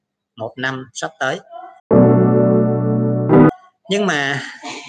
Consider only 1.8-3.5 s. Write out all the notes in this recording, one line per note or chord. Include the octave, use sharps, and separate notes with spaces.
B2 F#3 A3 D4
D#3 G3 B3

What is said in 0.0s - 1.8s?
một năm sắp tới